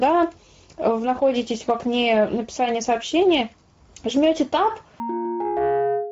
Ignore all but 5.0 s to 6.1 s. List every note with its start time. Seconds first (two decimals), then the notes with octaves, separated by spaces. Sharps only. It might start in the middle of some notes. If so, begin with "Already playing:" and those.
Already playing: A#3 A#5
5.09 F4
5.25 F4
5.40 G#4 G#5
5.57 G#4 F5